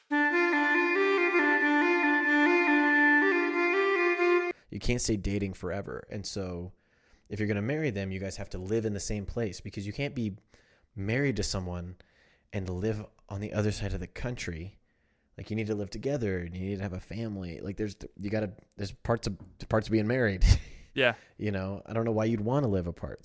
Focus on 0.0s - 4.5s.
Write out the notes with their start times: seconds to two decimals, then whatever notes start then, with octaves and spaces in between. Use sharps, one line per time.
0.11 D4
0.32 F4
0.53 D4
0.75 F4
0.95 G4
1.18 F4
1.31 F4
1.39 D4
1.60 D4
1.82 F4
2.03 D4
2.24 D4
2.46 F4
2.68 D4
3.22 G4
3.32 F4
3.53 F4
3.73 G4
3.96 F4
4.17 F4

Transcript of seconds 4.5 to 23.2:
You can't stay dating forever. And so if you're going to marry them, you guys have to live in the same place because you can't be married to someone and live on the other side of the country. Like you need to live together and you need to have a family. Like there's you got to there's parts of parts of being married. Yeah. you know, I don't know why you'd want to live apart.